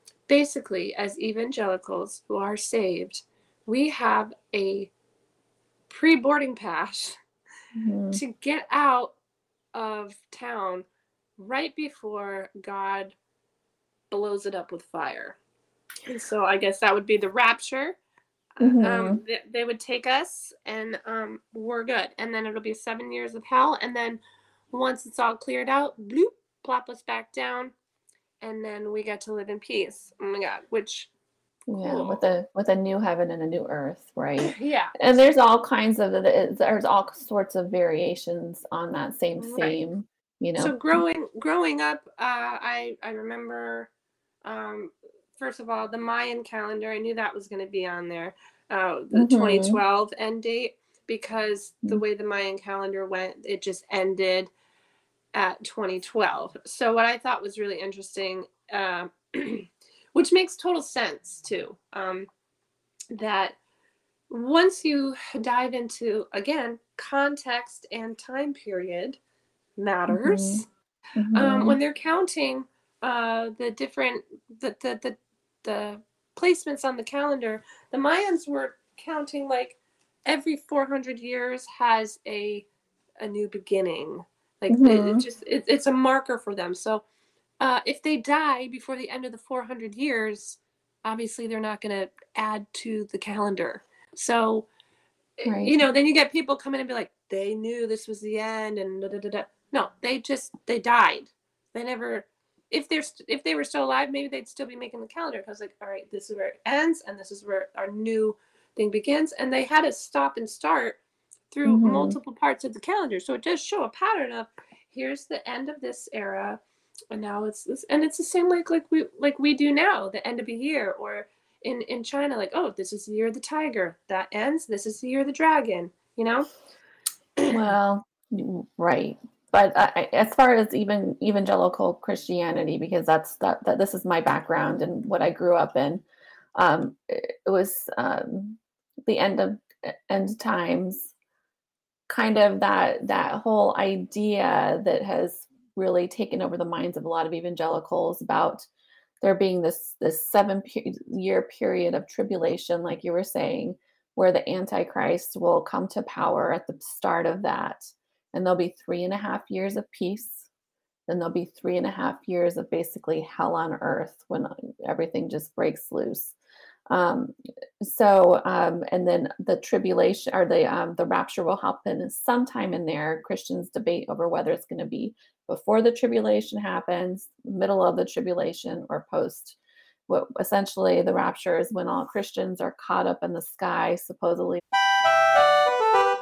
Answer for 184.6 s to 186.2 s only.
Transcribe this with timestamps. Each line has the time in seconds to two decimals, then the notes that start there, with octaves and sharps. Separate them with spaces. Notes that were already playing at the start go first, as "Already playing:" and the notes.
184.73 G5 B5
185.04 E5 G5
185.35 D5 F#5
185.66 B4
185.80 A4
185.94 G4 B4
186.05 B4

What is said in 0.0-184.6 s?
basically as evangelicals who are saved, we have a pre-boarding pass Mhm. to get out of town right before God blows it up with fire. And so I guess that would be the rapture. Mhm. Um, they, they would take us, and um, we're good. And then it'll be seven years of hell, and then once it's all cleared out, bloop, plop us back down, and then we get to live in peace. Oh my God! Which, Yeah, Cool. with a with a new heaven and a new earth, right? yeah, And there's all kinds of there's all sorts of variations on that same Right. theme, you know. So growing growing up, uh, I I remember, um, first of all, the Mayan calendar. I knew that was going to be on there, uh, the Mhm. 2012 end date, because the Mhm. way the Mayan calendar went, it just ended at 2012. So what I thought was really interesting, uh, which makes total sense too, um, that once you dive into again context and time period matters um, Mhm. when they're counting uh, the different the, the the the placements on the calendar the mayans were counting like every 400 years has a a new beginning like it- it, Mhm. just it, it's a marker for them so uh, if they die before the end of the 400 years obviously they're not going to add to the calendar so Right. you know then you get people coming and be like they knew this was the end and da, da, da, da. no they just they died they never if they're st- if they were still alive maybe they'd still be making the calendar because like all right this is where it ends and this is where our new thing begins and they had to stop and start through Mhm. multiple parts of the calendar so it does show a pattern of here's the end of this era and now it's this and it's the same like like we like we do now the end of a year or in in china like oh this is the year of the tiger that ends this is the year of the dragon you know well, right. But I, as far as even evangelical Christianity, because that's that, that this is my background and what I grew up in, um, it, it was um, the end of end times, kind of that that whole idea that has really taken over the minds of a lot of evangelicals about there being this this seven pe- year period of tribulation, like you were saying, where the Antichrist will come to power at the start of that. And there'll be three and a half years of peace. Then there'll be three and a half years of basically hell on earth when everything just breaks loose. Um, so, um, and then the tribulation or the um, the rapture will happen sometime in there. Christians debate over whether it's going to be before the tribulation happens, middle of the tribulation, or post what essentially the rapture is when all Christians are caught up in the sky, supposedly